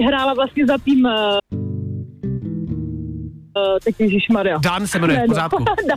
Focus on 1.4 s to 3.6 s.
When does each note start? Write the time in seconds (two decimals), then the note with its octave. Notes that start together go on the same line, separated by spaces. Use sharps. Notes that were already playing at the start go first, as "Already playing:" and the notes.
1.52 G2 B2 D3
2.23 C2 C3 G3
2.42 G#2 E3
2.67 D#2 A2 D#3